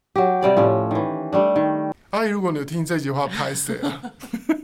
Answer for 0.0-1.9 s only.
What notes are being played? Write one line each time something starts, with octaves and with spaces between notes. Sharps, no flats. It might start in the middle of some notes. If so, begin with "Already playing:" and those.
F#3 G4
C3 G3 D5 G5
A2 F3 C#4
D#3 E3
G3 A3 D4
D#3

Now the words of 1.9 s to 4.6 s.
阿姨，如果你有听这句话，拍谁啊？